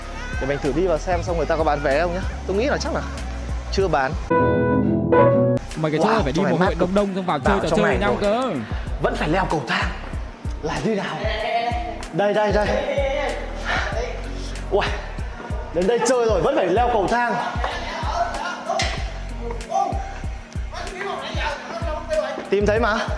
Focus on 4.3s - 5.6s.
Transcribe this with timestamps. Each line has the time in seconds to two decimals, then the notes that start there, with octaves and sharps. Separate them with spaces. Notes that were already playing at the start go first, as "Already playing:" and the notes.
Already playing: G#1 E3 B4
4.39 E1
4.54 E1
4.71 G#1
4.86 E3
5.02 E3
5.12 B4
5.18 B2 C#5
5.34 B2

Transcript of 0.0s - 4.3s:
Để mình thử đi vào xem xong người ta có bán vé không nhá. Tôi nghĩ là chắc là chưa bán.